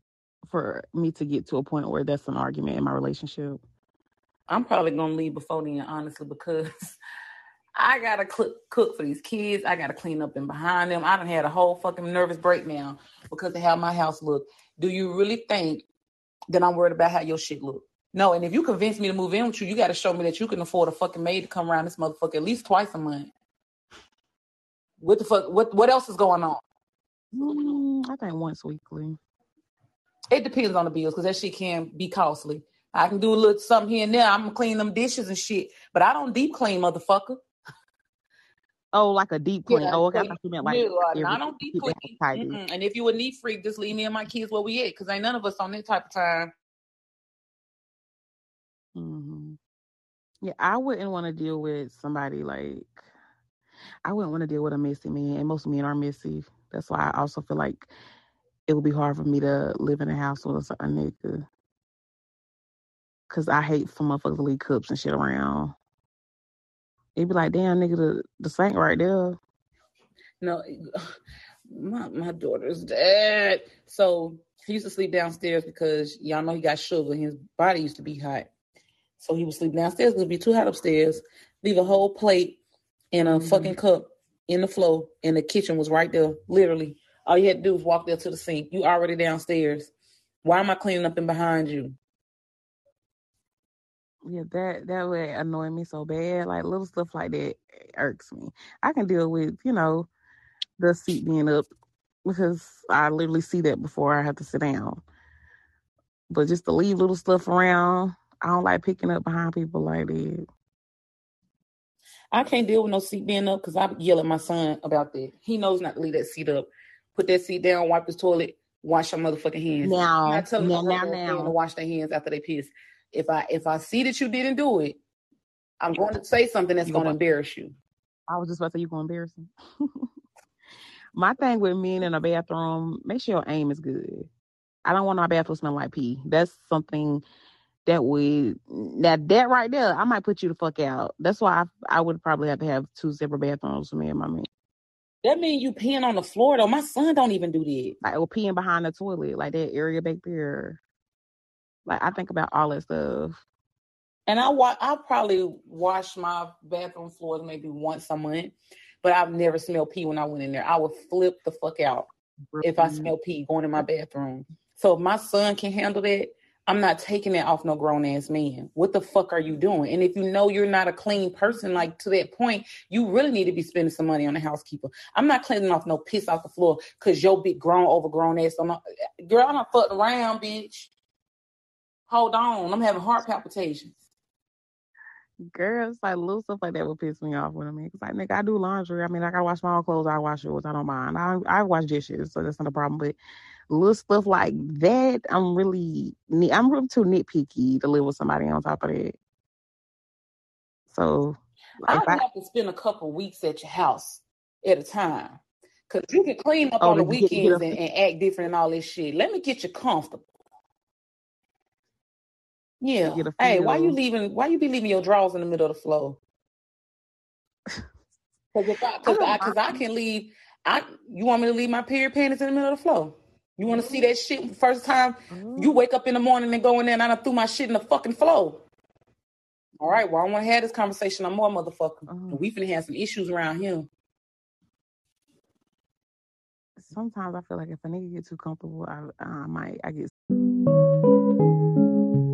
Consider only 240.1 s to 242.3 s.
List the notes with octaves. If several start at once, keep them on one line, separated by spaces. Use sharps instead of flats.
G3 B3
D#3 C#5
G#3 C#4 B4
D#3 G#4
G#3 C#4
C#3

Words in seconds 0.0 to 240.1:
for me to get to a point where that's an argument in my relationship. I'm probably gonna leave before then, honestly, because I gotta cook cook for these kids. I gotta clean up and behind them. I done had a whole fucking nervous breakdown because of how my house look. Do you really think that I'm worried about how your shit look? No, and if you convince me to move in with you, you got to show me that you can afford a fucking maid to come around this motherfucker at least twice a month. What the fuck? What what else is going on? Mm, I think once weekly. It depends on the bills because that shit can be costly. I can do a little something here and there. I'm gonna clean them dishes and shit, but I don't deep clean, motherfucker. Oh, like a deep clean. Yeah, oh, okay. I thought you meant like no, I don't deep clean. And if you a neat freak, just leave me and my kids where we at, because ain't none of us on that type of time. Mm-hmm. Yeah, I wouldn't want to deal with somebody like I wouldn't want to deal with a messy man, and most men are messy. That's why I also feel like it would be hard for me to live in a house with a nigga. Cause I hate for motherfuckers to leave cups and shit around. He'd be like, damn, nigga, the, the sink right there. No, my my daughter's dad. So he used to sleep downstairs because y'all know he got sugar. His body used to be hot. So he would sleep downstairs because it'd be too hot upstairs. Leave a whole plate and a mm-hmm. fucking cup in the floor, and the kitchen was right there, literally. All you had to do was walk there to the sink. You already downstairs. Why am I cleaning up and behind you? Yeah, that that would annoy me so bad. Like little stuff like that irks me. I can deal with, you know, the seat being up because I literally see that before I have to sit down. But just to leave little stuff around, I don't like picking up behind people like that. I can't deal with no seat being up because I yell at my son about that. He knows not to leave that seat up. Put that seat down, wipe his toilet, wash your motherfucking hands. Now, I tell now, now, now. to wash their hands after they piss if I if I see that you didn't do it, I'm going to say something that's going to embarrass you. I was just about to say you gonna embarrass me. my thing with men in a bathroom, make sure your aim is good. I don't want my bathroom smelling like pee. That's something that would that that right there, I might put you the fuck out. That's why I, I would probably have to have two separate bathrooms for me and my man. That means you peeing on the floor though. My son don't even do that. Like or peeing behind the toilet, like that area back there. Like I think about all that stuff. And I wa- I probably wash my bathroom floors maybe once a month, but I've never smelled pee when I went in there. I would flip the fuck out if I smell pee going in my bathroom. So if my son can handle that, I'm not taking that off no grown ass man. What the fuck are you doing? And if you know you're not a clean person, like to that point, you really need to be spending some money on a housekeeper. I'm not cleaning off no piss off the floor because your big grown overgrown ass. I'm not, girl, I'm not fucking around, bitch. Hold on, I'm having heart palpitations. Girls, like little stuff like that would piss me off with me. Cause like, nigga, I do laundry. I mean, I gotta wash my own clothes. I wash yours. I don't mind. I I wash dishes, so that's not a problem. But little stuff like that, I'm really I'm really too nitpicky to live with somebody on top of that. So, I'd I, have to spend a couple weeks at your house at a time. Cause you can clean up Oh, on the to get- get weekends and, and act different and all this shit. Let me get you comfortable. Yeah. get a Hey, why you leaving? Why you be leaving your drawers in the middle of the floor? Cause if I, cause I, cause I can leave. I, you want me to leave my period panties in the middle of the floor? You want to see that shit first time you mm-hmm. wake up in the morning and go in there and I done threw my shit in the fucking floor. All right, well, I want to have this conversation I'm more, motherfucker. Oh. We finna have some issues around here. sometimes I feel like if a nigga get too comfortable, I I might I get